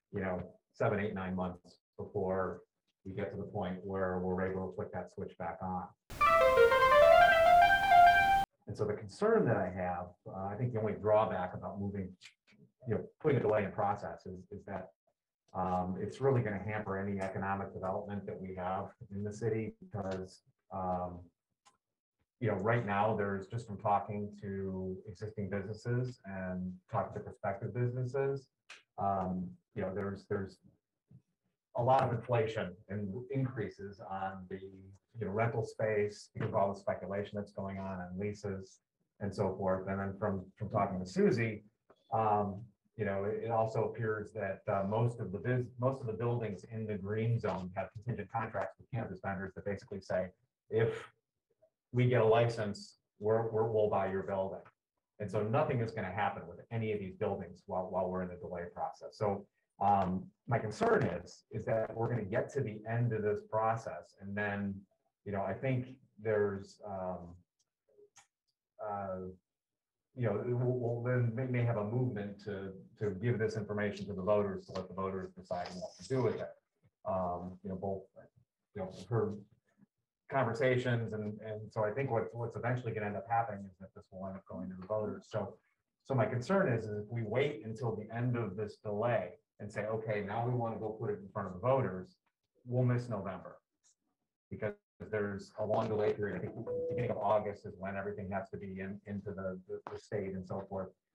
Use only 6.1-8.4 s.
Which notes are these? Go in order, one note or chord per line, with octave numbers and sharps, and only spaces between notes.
D5
E5
C5
A#4
C5
C5
D5
E5
F5
G5
E5
F5
G5
G5
F5
G5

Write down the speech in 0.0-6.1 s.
you know, seven, eight, nine months before we get to the point where we're able to flick that switch back on.